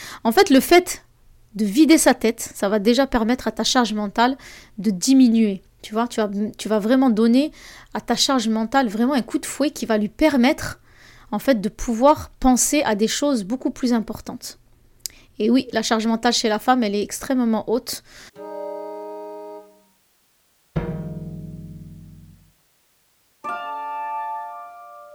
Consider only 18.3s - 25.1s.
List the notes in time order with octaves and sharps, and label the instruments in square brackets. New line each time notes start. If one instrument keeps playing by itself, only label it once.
[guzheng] G3 [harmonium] D#4 G#4
[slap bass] F#1 D#3 F3 G3
[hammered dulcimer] D5 F5 [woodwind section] A5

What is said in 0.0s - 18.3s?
En fait, le fait de vider sa tête, ça va déjà permettre à ta charge mentale de diminuer. Tu vois, tu vas, vraiment donner à ta charge mentale vraiment un coup de fouet qui va lui permettre en fait de pouvoir penser à des choses beaucoup plus importantes. Et oui, la charge mentale chez la femme, elle est extrêmement haute